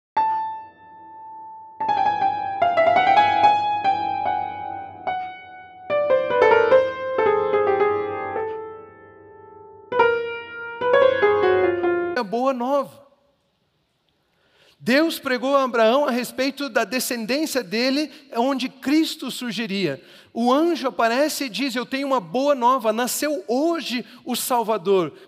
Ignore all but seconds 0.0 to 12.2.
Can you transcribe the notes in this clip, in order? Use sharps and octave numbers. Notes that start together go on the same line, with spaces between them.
A5
A5
G#5
G5
G#5
G5
F5
E5
F5
F#5
G5
G#5
G#5
G5
F#5
F#5
D5
C5
B4
A4
A#4
C5
A4
G#4
G#4
G4
G#4
A4
B4
A#4
B4
C#5
C5
G#4
F#4
F4
F4